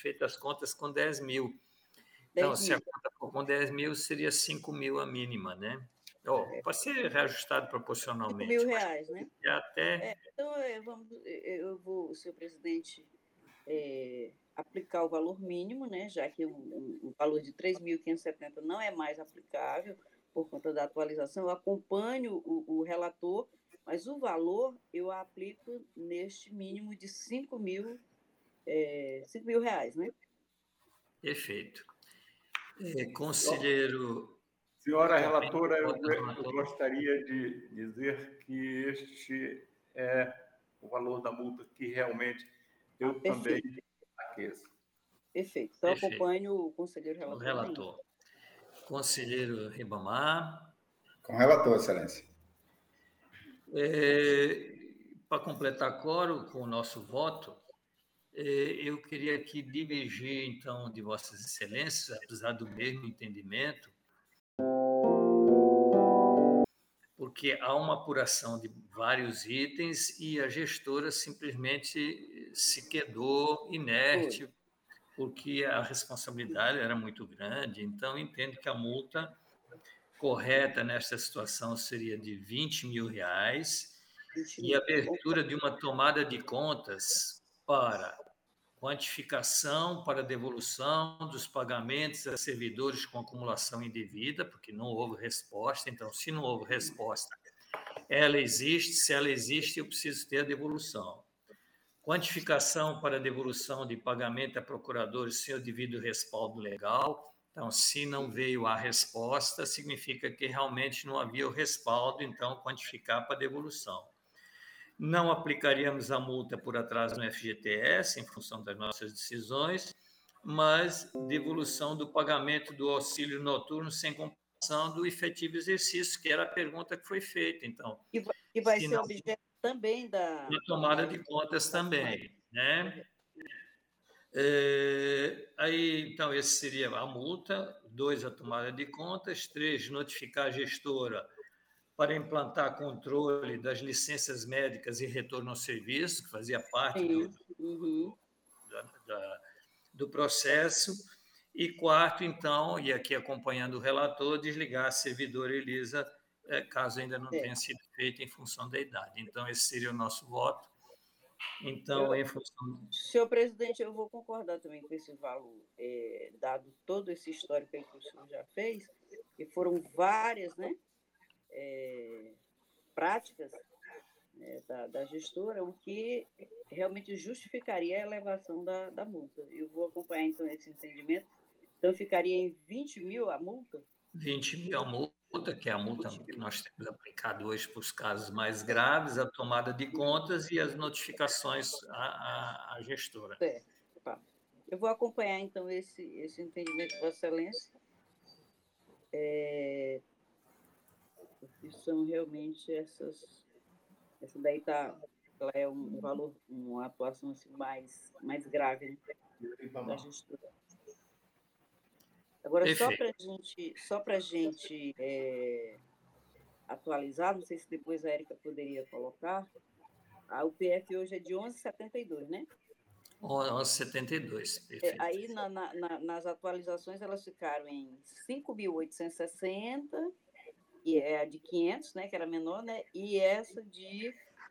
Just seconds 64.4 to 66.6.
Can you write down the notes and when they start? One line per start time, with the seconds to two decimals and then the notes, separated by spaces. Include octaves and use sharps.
64.59 C3
65.04 F3 A#3
65.47 B2
65.92 G3 B3 E4
66.37 D3